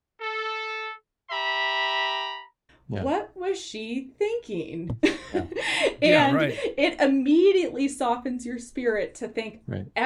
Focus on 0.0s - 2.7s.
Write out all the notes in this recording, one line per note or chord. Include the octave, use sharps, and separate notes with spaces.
A4
G4 E5 A#5 B5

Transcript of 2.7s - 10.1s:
yeah. What was she thinking? Yeah. and yeah, right. it immediately softens your spirit to think right.